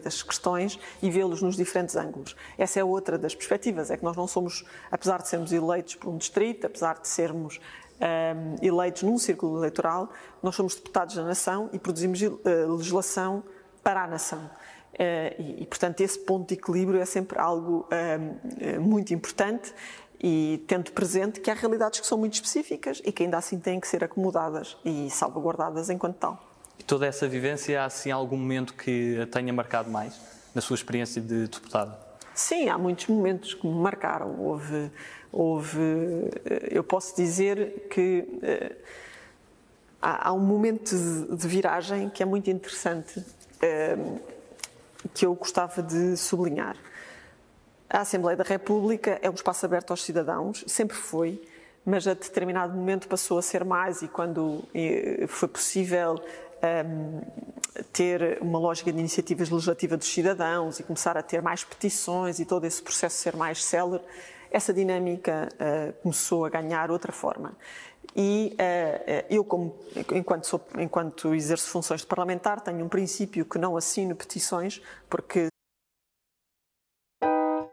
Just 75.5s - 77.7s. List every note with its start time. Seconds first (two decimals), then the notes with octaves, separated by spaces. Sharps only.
77.22 D#4 B4 G5 B5